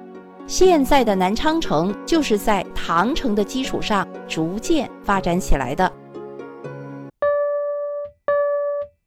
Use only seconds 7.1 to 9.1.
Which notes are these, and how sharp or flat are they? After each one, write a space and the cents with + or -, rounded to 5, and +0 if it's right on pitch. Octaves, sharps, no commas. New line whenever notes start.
D5 -20
D5 -30